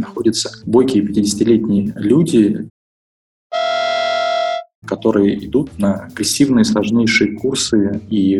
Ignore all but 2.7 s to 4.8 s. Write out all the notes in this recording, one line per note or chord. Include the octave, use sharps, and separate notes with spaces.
E5 F5